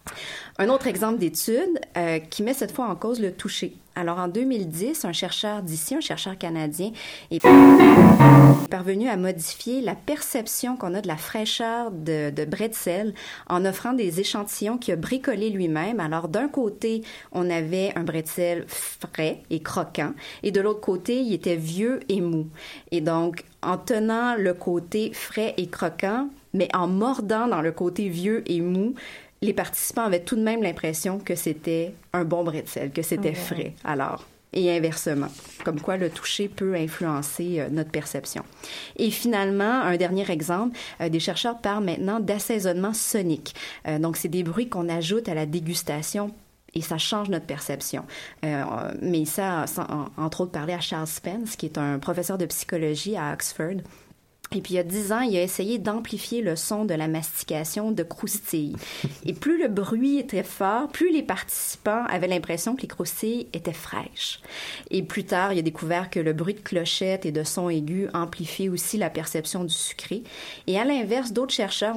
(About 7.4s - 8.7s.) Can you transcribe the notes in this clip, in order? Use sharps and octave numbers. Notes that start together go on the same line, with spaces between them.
C#4 F4 F#4 B4
A#3 D4 F4 F#4
F#2 A2 E3 B3
C#3 F3 A#3 D4 A#5